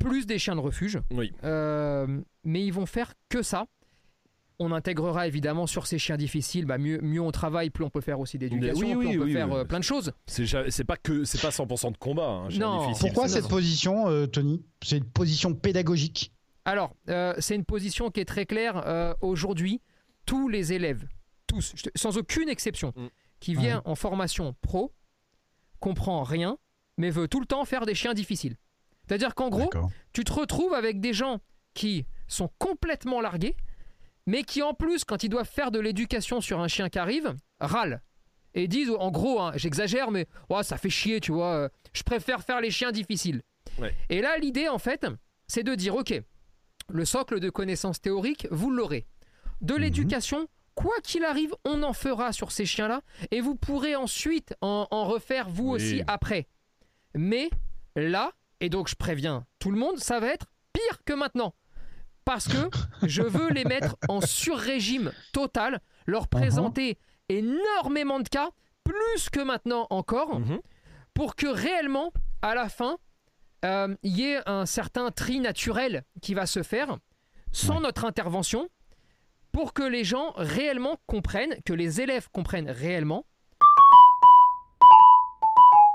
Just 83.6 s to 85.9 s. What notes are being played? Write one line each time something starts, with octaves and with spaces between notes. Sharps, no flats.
D6
C#6
B5
B5
B5
A5
B5
A5
B5
G#5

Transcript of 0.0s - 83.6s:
plus des chiens de refuge. Oui. Euh, mais ils vont faire que ça. On intégrera évidemment sur ces chiens difficiles, bah mieux, mieux on travaille, plus on peut faire aussi d'éducation, Oui, plus oui, on peut oui, faire oui. plein de choses. C'est pas que c'est pas 100% de combat. Hein, Non. difficile, Pourquoi cette position, euh, Tony? C'est une position pédagogique? Alors, euh, c'est une position qui est très claire. euh, Aujourd'hui, tous les élèves, tous, sans aucune exception, Mm. qui vient en formation pro, comprend rien, mais veut tout le temps faire des chiens difficiles. C'est-à-dire qu'en gros, tu te retrouves avec des gens qui sont complètement largués, mais qui en plus, quand ils doivent faire de l'éducation sur un chien qui arrive, râlent. Et disent, en gros, hein, j'exagère, mais oh, ça fait chier, tu vois, euh, je préfère faire les chiens difficiles. Ouais. Et là, l'idée, en fait, c'est de dire, ok, le socle de connaissances théoriques, vous l'aurez. De l'éducation, quoi qu'il arrive, on en fera sur ces chiens-là, et vous pourrez ensuite en, en refaire vous Oui. aussi après. Mais là, et donc je préviens tout le monde, ça va être pire que maintenant. Parce que je veux les mettre en sur-régime total, leur présenter énormément de cas, plus que maintenant encore, Mhm. pour que réellement, à la fin, euh, il y ait un certain tri naturel qui va se faire, sans Ouais. notre intervention, pour que les gens réellement comprennent, que les élèves comprennent réellement